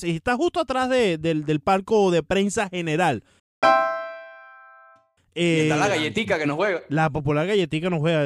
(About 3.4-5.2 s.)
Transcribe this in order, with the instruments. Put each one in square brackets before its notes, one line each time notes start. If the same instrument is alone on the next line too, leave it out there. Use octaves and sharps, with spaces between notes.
[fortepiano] E5 G5 C6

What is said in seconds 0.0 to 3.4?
Y está justo atrás de- del, del palco de prensa general.